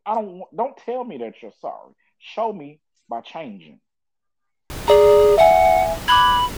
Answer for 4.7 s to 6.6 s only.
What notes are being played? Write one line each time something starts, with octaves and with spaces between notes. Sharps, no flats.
G#4 D5 A#5
E5 F#5 G#5
B5 D6 F#6 G#6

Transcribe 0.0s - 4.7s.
I don't don't tell me that you're sorry. Show me by changing.